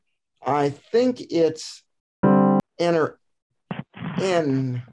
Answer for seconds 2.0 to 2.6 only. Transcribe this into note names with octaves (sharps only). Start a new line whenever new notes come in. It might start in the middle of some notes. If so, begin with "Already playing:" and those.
D3 G3 C4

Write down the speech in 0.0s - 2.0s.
I think it's